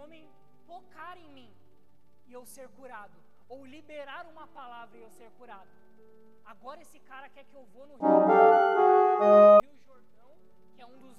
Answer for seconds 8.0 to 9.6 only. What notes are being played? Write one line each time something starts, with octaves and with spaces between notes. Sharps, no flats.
F#3 G3 C#4 D#4
G4 A4 F5
F#6
F#4 G#4
G#3 D#5 D#6